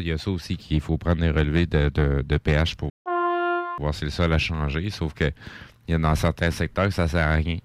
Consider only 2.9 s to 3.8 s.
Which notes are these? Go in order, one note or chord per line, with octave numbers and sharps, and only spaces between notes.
F4